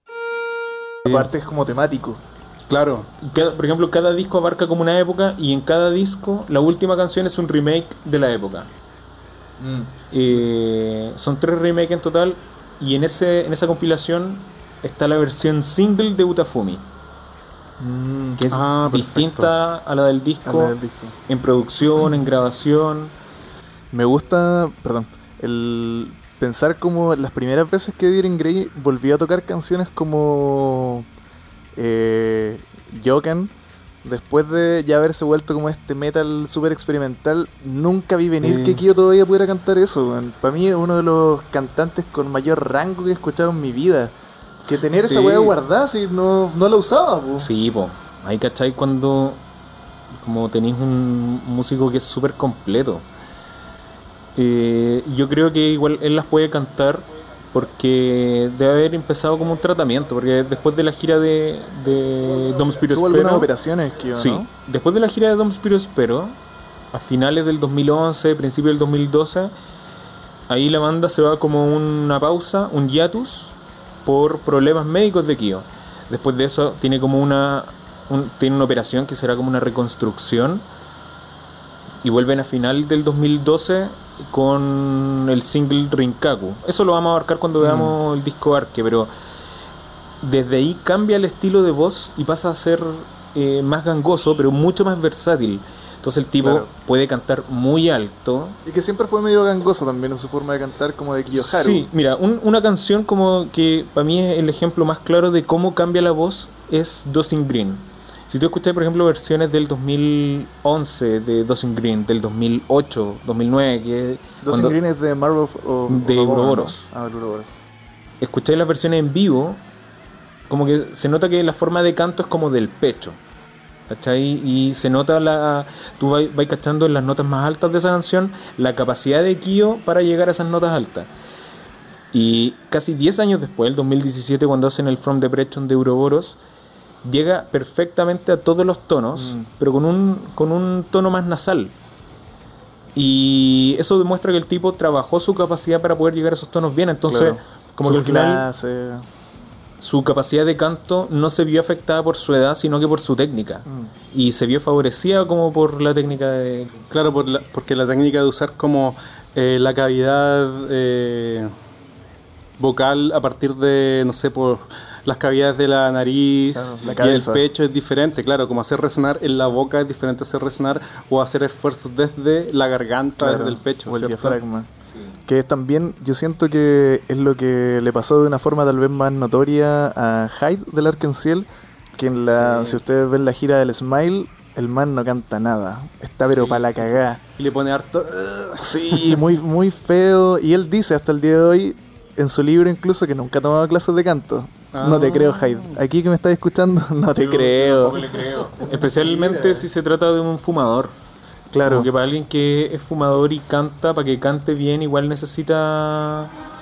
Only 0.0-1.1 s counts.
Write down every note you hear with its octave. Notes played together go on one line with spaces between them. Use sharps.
A#4